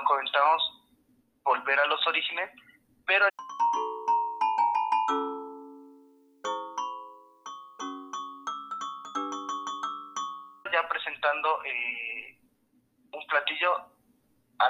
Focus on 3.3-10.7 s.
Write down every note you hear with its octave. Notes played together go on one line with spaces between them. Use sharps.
C6
C#6
A#5 C6
D#4 F#4 A4 B5 C#6
A#5 C6
A5 B5
G#5 A#5
A5 B5
A5 B5
C#4 F4 A4 D6 E6
E4 G#4 C5 C#6 D#6
B5 C#6
C#6 D#6
C#4 F#4 A#4 C#6 D#6
C#6 D#6
D6 E6
E6
C#6 D#6
D#6
D4 G4 B4 D6 E6
C#6 D#6
C#6 D#6
C#6 D#6
D6 E6
C#6 D#6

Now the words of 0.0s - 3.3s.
comentamos, volver a los orígenes, pero